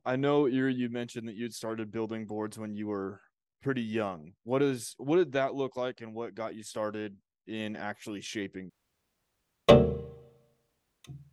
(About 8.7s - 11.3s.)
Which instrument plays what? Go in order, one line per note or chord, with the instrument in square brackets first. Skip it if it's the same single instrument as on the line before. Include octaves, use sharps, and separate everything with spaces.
[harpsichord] D#2 A2 C3 F#3 G3 D4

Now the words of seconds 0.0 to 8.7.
I know you you mentioned that you'd started building boards when you were pretty young. What is what did that look like and what got you started in actually shaping